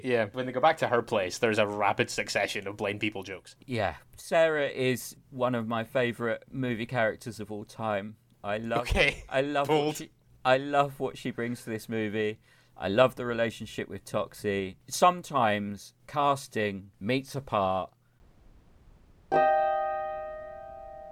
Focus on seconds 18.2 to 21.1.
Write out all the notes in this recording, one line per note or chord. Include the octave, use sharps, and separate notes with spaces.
D#5 E5 G5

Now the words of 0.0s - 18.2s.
Yeah. When they go back to her place, there's a rapid succession of blind people jokes. Yeah. Sarah is one of my favorite movie characters of all time. I love. Okay, I love. bold. What she, I love what she brings to this movie. I love the relationship with Toxie. Sometimes casting meets apart,